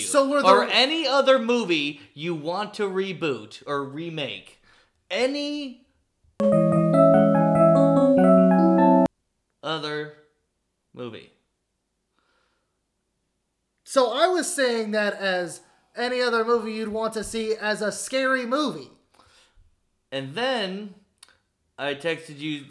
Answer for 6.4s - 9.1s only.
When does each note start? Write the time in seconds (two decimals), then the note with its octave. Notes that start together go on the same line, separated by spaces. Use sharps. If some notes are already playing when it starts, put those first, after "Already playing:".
Already playing: G#3 C#5
6.52 E3 D#5
6.72 E3 D#5
6.93 C#4 E5
7.14 G#3 F#5
7.35 E3 G#5
7.55 E3 E5
7.75 C#4 C#5
7.96 C4 C#5
8.17 F#3 F#5
8.24 E5
8.38 F#3
8.51 G#5
8.59 E4
8.78 C4 A5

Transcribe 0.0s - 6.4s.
So were or any other movie you want to reboot or remake? Any